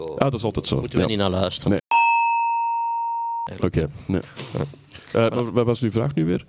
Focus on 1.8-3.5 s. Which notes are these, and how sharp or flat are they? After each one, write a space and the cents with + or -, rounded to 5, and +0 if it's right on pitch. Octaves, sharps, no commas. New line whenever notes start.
A#5 -5